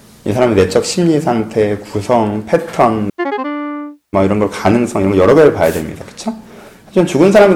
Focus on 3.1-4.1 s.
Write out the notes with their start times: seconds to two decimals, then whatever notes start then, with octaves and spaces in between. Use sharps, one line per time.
3.19 F4
3.25 C#4
3.31 G#4
3.38 C4
3.44 D4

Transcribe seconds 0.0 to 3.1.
이 사람의 내적 심리 상태, 구성, 패턴,